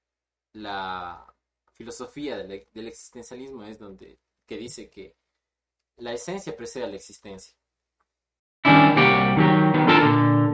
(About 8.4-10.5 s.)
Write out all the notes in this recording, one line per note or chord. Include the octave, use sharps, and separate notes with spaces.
D#3 F#3 G3 C#4 D4 E4
C2 G3 A#3 F#4 G4 G5
D#3 F#3 G4
D#3 B3
D4 F4 A4 A#4 A5 A#5
A#2 D3